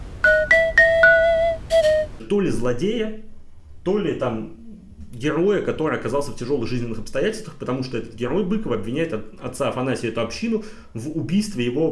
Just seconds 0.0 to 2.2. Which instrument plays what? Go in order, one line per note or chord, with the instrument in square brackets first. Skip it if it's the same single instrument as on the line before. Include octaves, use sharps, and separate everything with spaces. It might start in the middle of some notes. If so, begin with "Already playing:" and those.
[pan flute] D#5 [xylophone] F#6
[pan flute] E5 [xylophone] B6
[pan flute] E5 [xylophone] A#6
[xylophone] F#6
[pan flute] E5
D#5